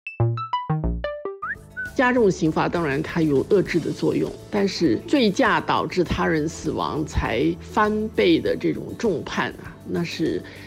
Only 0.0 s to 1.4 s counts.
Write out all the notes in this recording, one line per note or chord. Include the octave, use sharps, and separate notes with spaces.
E7
A#2
E6
B5
D#3
A#1
D5
G4